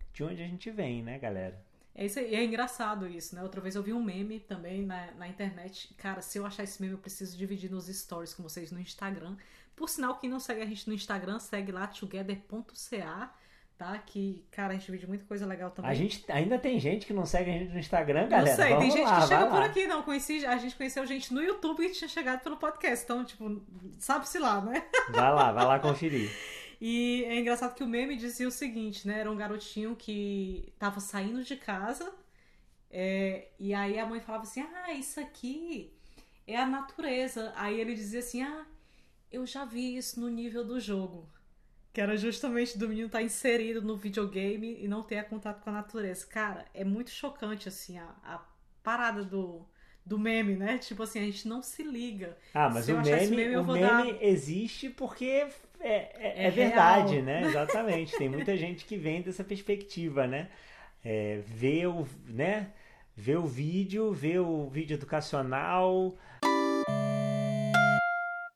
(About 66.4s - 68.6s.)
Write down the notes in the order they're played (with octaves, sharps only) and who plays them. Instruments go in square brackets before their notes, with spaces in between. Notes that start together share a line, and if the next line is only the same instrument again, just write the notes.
[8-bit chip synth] C#4 E4 G4 [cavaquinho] D5 B5
[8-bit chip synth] C#3 G#3 E5
[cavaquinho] F5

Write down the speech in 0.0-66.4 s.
de onde a gente vem, né, galera? É isso é engraçado isso, né? Outra vez eu vi um meme também na, na internet. Cara, se eu achar esse meme, eu preciso dividir nos stories com vocês no Instagram. Por sinal, quem não segue a gente no Instagram, segue lá together.ca, tá? Que, cara, a gente divide muita coisa legal também. A gente ainda tem gente que não segue a gente no Instagram, não galera. sei, tem Vamos gente lá, que chega vai por lá. aqui, não. Conheci, a gente conheceu gente no YouTube que tinha chegado pelo podcast. Então, tipo, sabe-se lá, né? Vai lá, vai lá conferir. E é engraçado que o meme dizia o seguinte, né? Era um garotinho que tava saindo de casa é, e aí a mãe falava assim: Ah, isso aqui é a natureza. Aí ele dizia assim: Ah, eu já vi isso no nível do jogo. Que era justamente do menino estar inserido no videogame e não ter contato com a natureza. Cara, é muito chocante, assim, a, a parada do, do meme, né? Tipo assim, a gente não se liga. Ah, mas o meme, meme, o meme dar- existe porque é, é, É é verdade, real. né? Exatamente. Tem muita gente que vem dessa perspectiva, né? É, vê o, né? Vê o vídeo, vê o vídeo educacional,